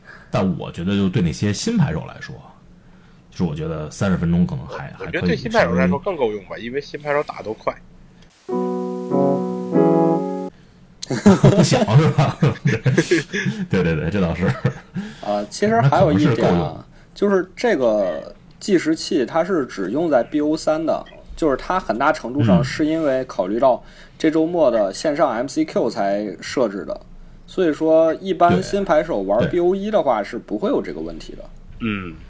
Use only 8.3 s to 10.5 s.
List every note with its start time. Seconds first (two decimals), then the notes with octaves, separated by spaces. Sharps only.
8.49 F#3 B3 F#4
9.11 C#3 F#3 B3 F#4
9.73 E3 F#3 C#4 G#4